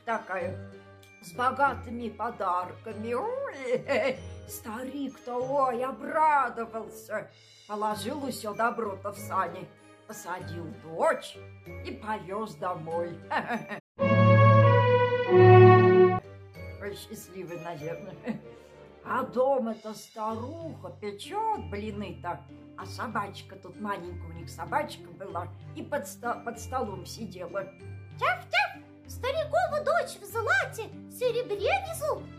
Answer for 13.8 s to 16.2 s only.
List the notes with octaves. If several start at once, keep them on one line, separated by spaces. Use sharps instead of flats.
A2 F#3 A3 C#5
B4
A2 F#3 A3 F#4